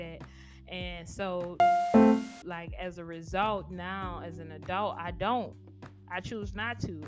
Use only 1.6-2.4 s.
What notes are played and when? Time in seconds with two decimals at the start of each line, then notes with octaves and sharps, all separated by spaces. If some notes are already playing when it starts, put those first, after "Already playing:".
Already playing: F5
1.94 A3 C4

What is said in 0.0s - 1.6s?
that. And so,